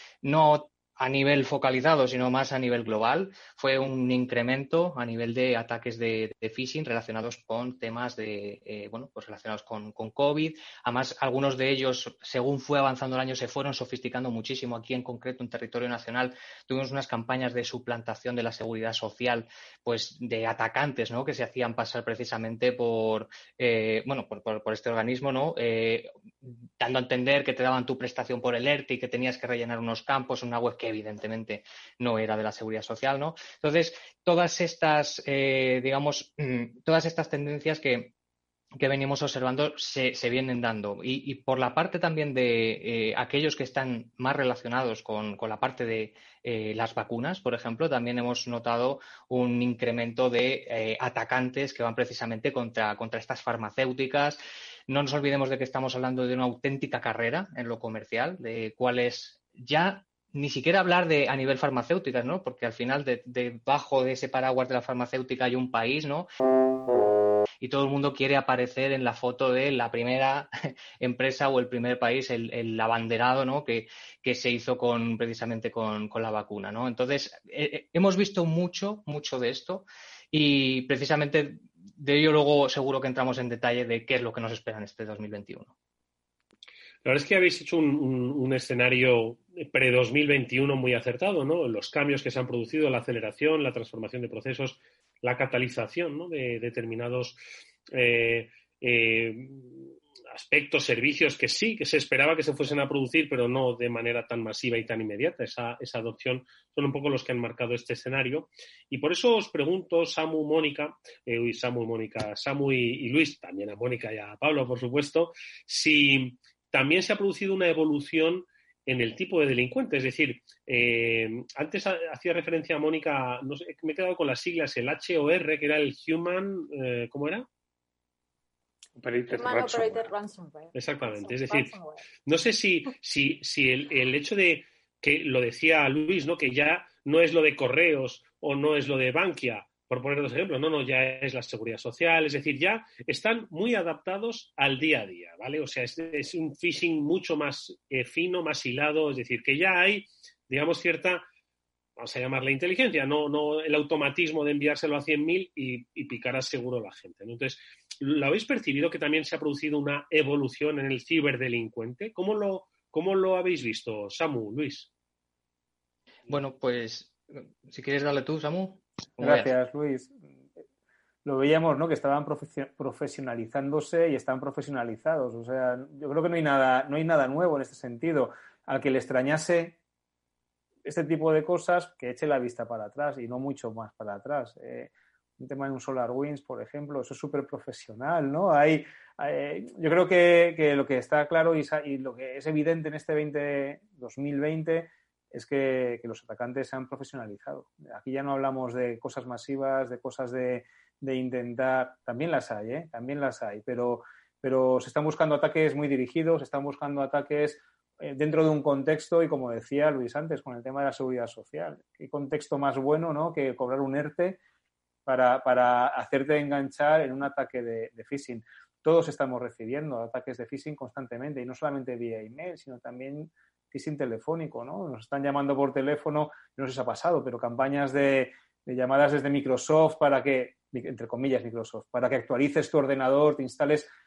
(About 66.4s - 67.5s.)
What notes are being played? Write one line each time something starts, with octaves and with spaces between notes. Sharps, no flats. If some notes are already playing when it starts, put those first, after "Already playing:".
Already playing: C3
B2
G#2